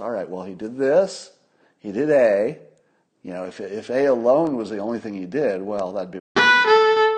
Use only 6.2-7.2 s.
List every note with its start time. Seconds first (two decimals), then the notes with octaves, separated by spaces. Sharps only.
6.36 B4
6.67 A4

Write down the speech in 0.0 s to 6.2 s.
All right, well, he did this, he did A. You know, if, if A alone was the only thing he did, well, that'd be